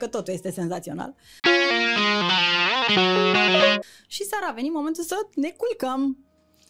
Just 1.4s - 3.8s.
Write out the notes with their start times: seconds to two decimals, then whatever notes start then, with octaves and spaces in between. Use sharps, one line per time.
1.45 C#4 F4
1.70 A#3
1.96 G#3
2.21 F3
2.29 F#3
2.37 F3
2.73 C4
2.82 A#3
2.89 G#3
2.97 F#3 F#4
3.16 G#4
3.35 G#3 F#4
3.48 F#3
3.54 D#5
3.60 G#3 C#5